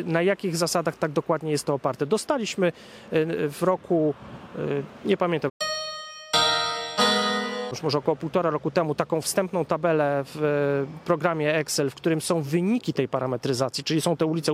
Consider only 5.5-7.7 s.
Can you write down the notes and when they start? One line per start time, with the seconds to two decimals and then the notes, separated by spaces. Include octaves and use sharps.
5.61 D#5
6.34 D#4 A#4 E5 F5 G5
6.98 G#3 B3 A#4 B4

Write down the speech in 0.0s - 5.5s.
na jakich zasadach tak dokładnie jest to oparte. Dostaliśmy e, w roku, e, nie pamiętam